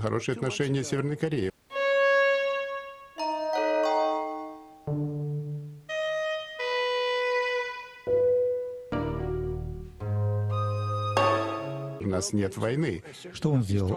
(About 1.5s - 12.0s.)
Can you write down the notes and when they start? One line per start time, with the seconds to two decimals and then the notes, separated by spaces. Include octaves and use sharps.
1.72 C#5
3.18 D#4 E5 A#5
3.53 A4 C#5 F#5
3.83 G5 C#6
4.87 D3
5.89 D#5
6.60 B4
8.07 B4
8.92 D#1 A#3 D4 E4 G4 D5
9.20 F#4
10.00 G#2 C5
10.51 D#6
11.17 C#4 E4 A4 C#5
11.56 C#3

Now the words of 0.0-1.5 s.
Хорошие отношения с Северной Кореей.